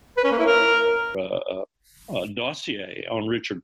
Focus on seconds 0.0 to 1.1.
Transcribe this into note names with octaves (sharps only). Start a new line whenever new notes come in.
B4
C#4
A#3
E4
A#4